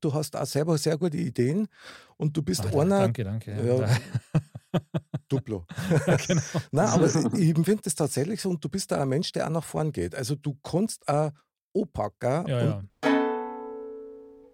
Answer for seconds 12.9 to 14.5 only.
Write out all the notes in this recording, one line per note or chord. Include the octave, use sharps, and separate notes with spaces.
B3 C#4 A4 B4 D#5 A5